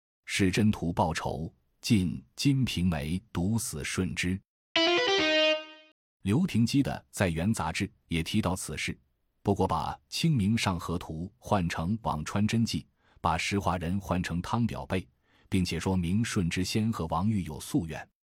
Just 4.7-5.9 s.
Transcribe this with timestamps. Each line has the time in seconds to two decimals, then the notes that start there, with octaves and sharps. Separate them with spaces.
4.77 E4
4.87 F4
4.98 B4
5.08 G4
5.19 D#4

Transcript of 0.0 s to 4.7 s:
使真图报仇。晋金瓶梅毒死顺之。